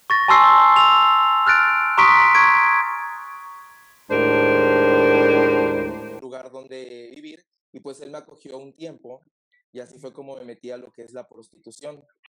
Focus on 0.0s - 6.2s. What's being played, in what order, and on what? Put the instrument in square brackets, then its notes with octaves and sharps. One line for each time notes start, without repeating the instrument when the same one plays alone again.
[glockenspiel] C#6 A6 A#6
G#5 A5 C6 C#6 E6 C7
E6 F7
F6 F#6 A6 D7
A#5 C6 C#6 D#6 B6 D7
C#6 G#6 D7
[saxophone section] D#2 A2 G#3 D4 A#4 C5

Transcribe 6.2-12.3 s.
lugar donde vivir y pues él me acogió un tiempo y así fue como me metí a lo que es la prostitución.